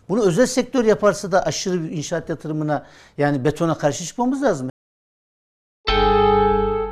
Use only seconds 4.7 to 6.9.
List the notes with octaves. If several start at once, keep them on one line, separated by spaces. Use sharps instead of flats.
F#1 G2 G#4 A4 G5